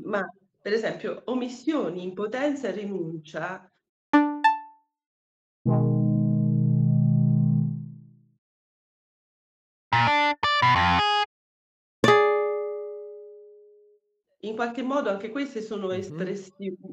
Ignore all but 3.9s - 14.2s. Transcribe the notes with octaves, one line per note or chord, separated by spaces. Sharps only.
D4
A5
B2 D#3 G#3
A#2
D4
D5
B2
F2
G#4
G#4 D5